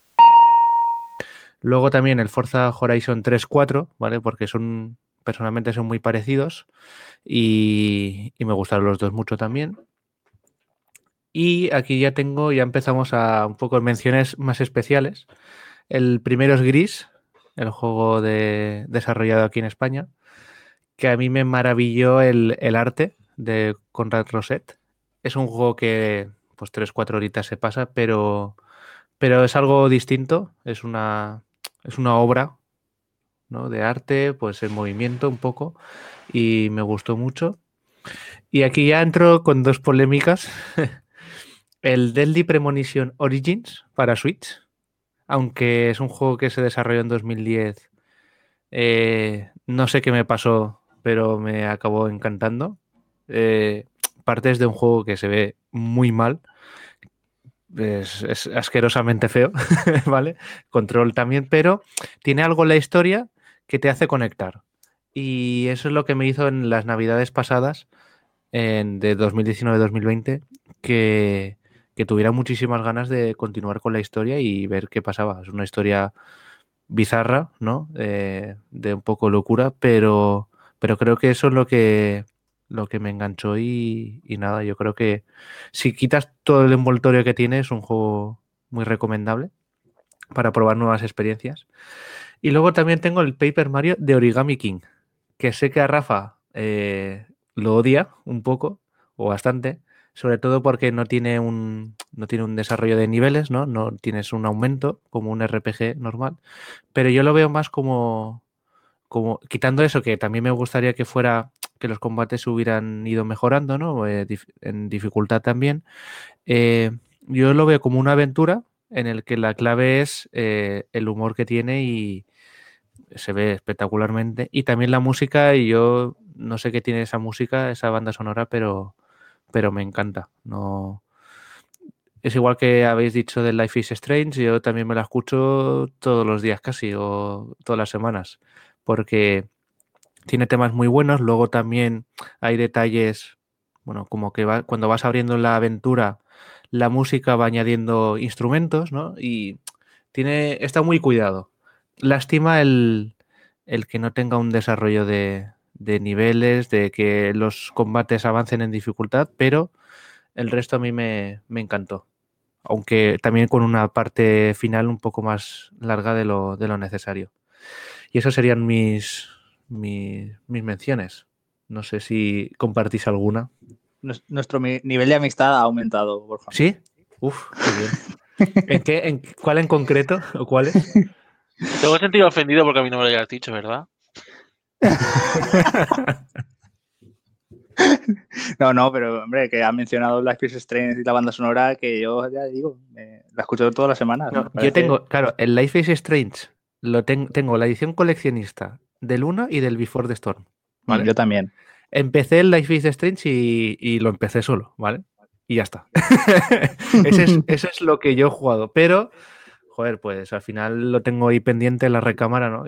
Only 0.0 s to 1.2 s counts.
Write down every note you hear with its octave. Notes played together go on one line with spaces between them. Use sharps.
A#5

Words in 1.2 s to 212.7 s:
Luego también el Forza Horizon 3, 4, ¿vale? Porque son, personalmente son muy parecidos y, me gustaron los dos mucho también. Y aquí ya tengo, ya empezamos a un poco menciones más especiales. El primero es Gris, el juego de, desarrollado aquí en España, que a mí me maravilló el, el arte de Conrad Roset es un juego que pues 3-4 horitas se pasa, pero, pero es algo distinto, es una, es una obra ¿no? de arte, pues en movimiento un poco, y me gustó mucho. Y aquí ya entro con dos polémicas. El Deadly Premonition Origins para Switch, aunque es un juego que se desarrolló en 2010, eh, no sé qué me pasó, pero me acabó encantando. Eh, partes de un juego que se ve muy mal. Es, asquerosamente feo, ¿vale? Control también, pero tiene algo en la historia que te hace conectar. Y eso es lo que me hizo en las navidades pasadas, en, de 2019-2020, que, que tuviera muchísimas ganas de continuar con la historia y ver qué pasaba. Es una historia bizarra, ¿no? Eh, de un poco locura, pero, pero creo que eso es lo que lo que me enganchó y, nada, yo creo que si quitas todo el envoltorio que tiene es un juego muy recomendable para probar nuevas experiencias. Y luego también tengo el Paper Mario de Origami King, que sé que a Rafa eh, lo odia un poco o bastante, sobre todo porque no tiene un, no tiene un desarrollo de niveles, ¿no? No tienes un aumento como un RPG normal, pero yo lo veo más como, como quitando eso, que también me gustaría que fuera que los combates hubieran ido mejorando, ¿no? Eh, en dificultad también. Eh, yo lo veo como una aventura en el que la clave es eh, el humor que tiene y se ve espectacularmente. Y también la música, y yo no sé qué tiene esa música, esa banda sonora, pero, pero me encanta. No, es igual que habéis dicho de Life is Strange, yo también me la escucho todos los días casi o todas las semanas, porque tiene temas muy buenos, luego también hay detalles, bueno, como que va, cuando vas abriendo la aventura, la música va añadiendo instrumentos, ¿no? Y tiene, está muy cuidado. Lástima el, el que no tenga un desarrollo de, de niveles, de que los combates avancen en dificultad, pero el resto a mí me, encantó. Aunque también con una parte final un poco más larga de lo, de lo necesario. Y eso serían mis, mis, menciones. No sé si compartís alguna. Nuestro nivel de amistad ha aumentado, Borja. ¿Sí? Uf, qué bien. ¿En qué, en, ¿Cuál en concreto? ¿O cuáles? Tengo sentido ofendido porque a mí no me lo hayas dicho, ¿verdad? no, no, pero hombre, que ha mencionado Black Life is Strange y la banda sonora que yo ya digo, la escucho todas las semanas. Yo tengo, claro, el Life is Strange lo tengo la edición coleccionista del 1 y del Before the Storm. ¿vale? Yo también. Empecé el Life is Strange y, lo empecé solo, ¿vale? Y ya está. eso es lo que yo he jugado. Pero joder, pues al final lo tengo ahí pendiente en la recámara, ¿no?